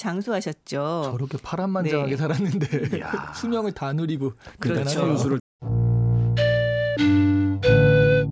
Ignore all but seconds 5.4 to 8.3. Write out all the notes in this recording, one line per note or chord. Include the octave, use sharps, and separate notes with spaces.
A#1
D5
G2 D4
A1 D3 B4